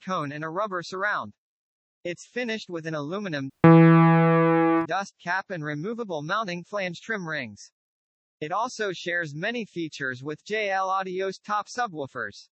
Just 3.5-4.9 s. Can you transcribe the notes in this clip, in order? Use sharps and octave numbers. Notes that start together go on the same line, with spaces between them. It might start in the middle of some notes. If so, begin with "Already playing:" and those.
E3